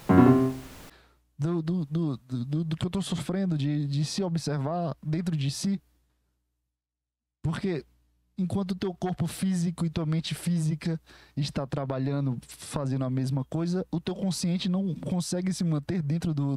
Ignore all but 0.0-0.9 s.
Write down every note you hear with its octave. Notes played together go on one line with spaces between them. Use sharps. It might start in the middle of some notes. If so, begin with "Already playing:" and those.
F#2
B2
C3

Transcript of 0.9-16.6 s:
do, do, do, do, do que eu tô sofrendo, de, de se observar dentro de si. Porque enquanto o teu corpo físico e tua mente física está trabalhando, fazendo a mesma coisa, o teu consciente não consegue se manter dentro, do,